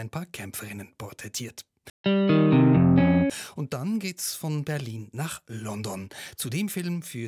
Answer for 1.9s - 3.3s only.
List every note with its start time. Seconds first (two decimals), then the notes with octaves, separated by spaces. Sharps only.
2.06 G3
2.29 D#3
2.52 C3
2.75 F2
2.97 C#4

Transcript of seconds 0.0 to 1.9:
ein paar Kämpferinnen porträtiert.